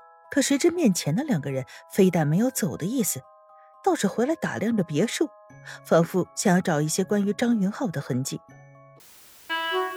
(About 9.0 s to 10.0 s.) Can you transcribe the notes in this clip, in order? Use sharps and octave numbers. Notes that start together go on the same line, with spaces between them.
E4
F#4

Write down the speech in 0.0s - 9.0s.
可谁知面前的两个人非但没有走的意思，倒是回来打量着别墅，仿佛想要找一些关于张云浩的痕迹。